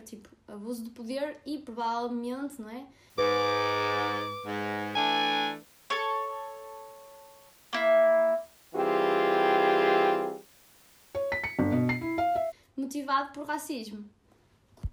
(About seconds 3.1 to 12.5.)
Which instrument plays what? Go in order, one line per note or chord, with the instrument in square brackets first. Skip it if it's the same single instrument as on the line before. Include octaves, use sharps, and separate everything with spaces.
[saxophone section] G#2 [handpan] B4 [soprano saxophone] D6
[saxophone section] G#2
[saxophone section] E3 A3 D4 [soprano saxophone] G#5
[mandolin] A4 C#5
A#3 E4
[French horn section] E3 G3 C4 F4 G4 G#4
[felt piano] C#5
B6
C#7
G1
B2
C7
E4
F5
E5